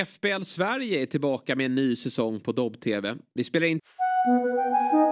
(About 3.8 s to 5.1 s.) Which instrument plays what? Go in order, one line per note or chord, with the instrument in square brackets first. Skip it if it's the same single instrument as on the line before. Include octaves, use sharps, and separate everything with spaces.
[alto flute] F#5
B3
B4
G5
G#5
D#4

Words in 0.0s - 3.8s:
FBL Sverige är tillbaka med en ny säsong på Dobb-TV. Vi spelar in